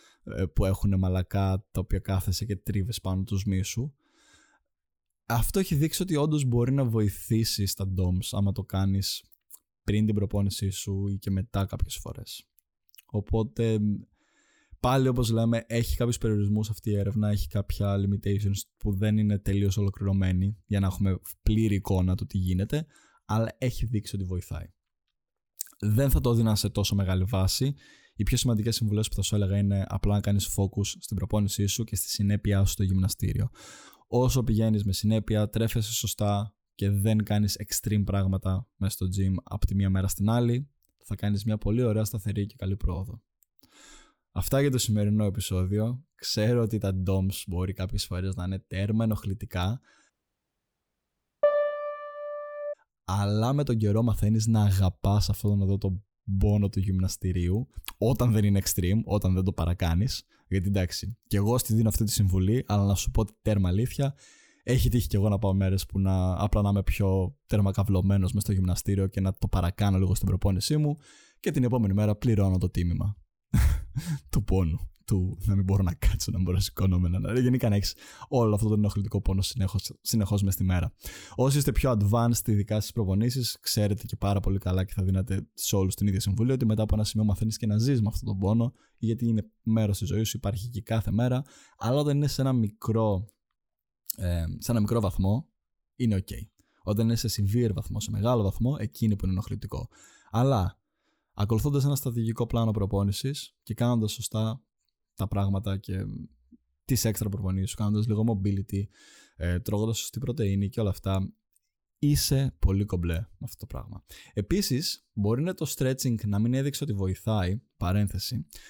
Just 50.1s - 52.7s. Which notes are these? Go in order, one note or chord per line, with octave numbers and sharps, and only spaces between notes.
D5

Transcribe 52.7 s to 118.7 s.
αλλά με τον καιρό μαθαίνεις να αγαπάς αυτόν εδώ τον πόνο του γυμναστηρίου, όταν δεν είναι extreme, όταν δεν το παρακάνεις. Γιατί εντάξει, και εγώ στη δίνω αυτή τη συμβουλή, αλλά να σου πω ότι τέρμα αλήθεια, έχει τύχει και εγώ να πάω μέρες που να απλά να είμαι πιο τερμακαυλωμένο μες στο γυμναστήριο και να το παρακάνω λίγο στην προπόνησή μου και την επόμενη μέρα πληρώνω το τίμημα του πόνου. του να μην μπορώ να κάτσω, να μπορώ να σηκώνομαι. Να... Γενικά να έχεις όλο αυτό το ενοχλητικό πόνο συνεχώς μες στη μέρα. Όσοι είστε πιο advanced, ειδικά στι προπονήσεις, ξέρετε και πάρα πολύ καλά και θα δίνατε σε όλους την ίδια συμβουλή ότι μετά από ένα σημείο μαθαίνεις και να ζεις με αυτόν τον πόνο, γιατί είναι μέρος της ζωής σου, υπάρχει και κάθε μέρα. Αλλά όταν είναι σε ένα μικρό, ε, σε ένα μικρό βαθμό, είναι OK. Όταν είναι σε severe βαθμό, σε μεγάλο βαθμό, εκείνη που είναι ενοχλητικό. Αλλά ακολουθώντας ένα στρατηγικό πλάνο προπόνησης και κάνοντας σωστά τα πράγματα και τις έξτρα προπονήσεις σου, κάνοντας λίγο mobility, ε, τρώγοντας σωστή πρωτενη και όλα αυτά, είσαι πολύ κομπλέ με αυτό το πράγμα. Επίσης, μπορεί να το stretching να μην έδειξε ότι βοηθάει, παρένθεση,